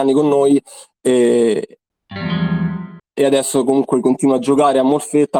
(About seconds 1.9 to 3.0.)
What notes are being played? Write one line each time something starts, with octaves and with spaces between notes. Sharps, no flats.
E2 G2 F3 G3 G#3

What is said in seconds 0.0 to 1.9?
anni con noi e,